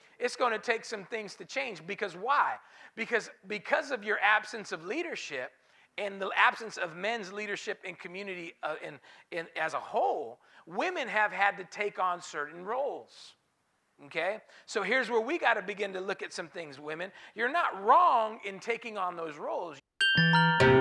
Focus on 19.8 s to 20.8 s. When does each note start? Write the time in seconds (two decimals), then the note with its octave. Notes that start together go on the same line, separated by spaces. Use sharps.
20.01 G6 F7 G7
20.17 E3 A6
20.33 A#5 F6 F#7
20.60 E1 A2 C3 A#3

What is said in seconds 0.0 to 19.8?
It's going to take some things to change because why? Because because of your absence of leadership and the absence of men's leadership in community uh, in, in, as a whole, women have had to take on certain roles. Okay? So here's where we got to begin to look at some things, women. You're not wrong in taking on those roles.